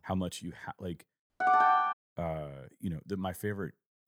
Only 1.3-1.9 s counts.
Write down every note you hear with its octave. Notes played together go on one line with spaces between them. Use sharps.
F#5
D6
A5
G5